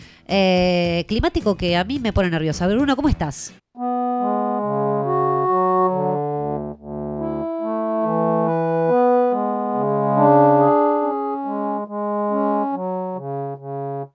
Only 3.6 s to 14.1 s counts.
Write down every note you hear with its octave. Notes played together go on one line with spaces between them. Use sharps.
B3
G#3
C#3
F#4
F#3
D3
D2
D2
E4
A3
E3
B4
B3
G#3
C#3
D4
G#4
C#4
G#3
G#3
C#4
F#3
C#3
C#3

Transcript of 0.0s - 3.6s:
eh, climático que a mí me pone nerviosa. Bruno, ¿cómo estás?